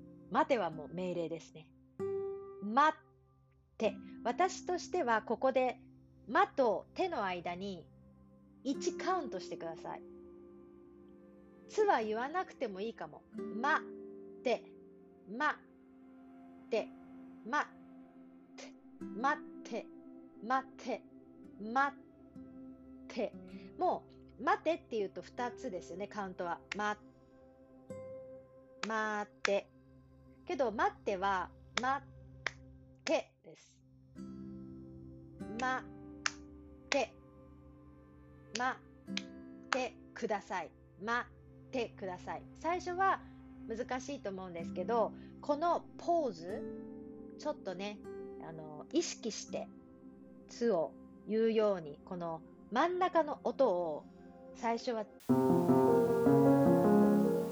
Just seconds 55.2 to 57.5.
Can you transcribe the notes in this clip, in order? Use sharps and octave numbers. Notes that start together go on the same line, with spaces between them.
C3
F3
C3
A#3
A#3
C#3
C#4
F3
G#3
C#4
A#3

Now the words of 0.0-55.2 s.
待てはもう命令ですね。待って。私としてはここで、まと手の間に 1カウントしてください。つは言わなくてもいいかも。まて、ま、て、ま、て、まって、まて、まって。も う、待てって言うと2つですよね、カウントは。ま、待って。けど、待っては、待ってです。待って、待ってください。待ってください。最初は、難しいと思うんですけどこのポーズちょっとねあの意識して「つ」を言うようにこの真ん中の音を最初は